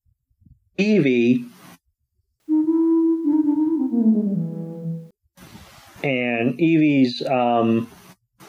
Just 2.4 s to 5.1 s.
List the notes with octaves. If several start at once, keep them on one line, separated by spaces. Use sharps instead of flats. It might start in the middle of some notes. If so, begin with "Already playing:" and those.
D#4
E4
D4
D#4
D4
D#4
E4
C4
A#3
A3
G#3
G3
E3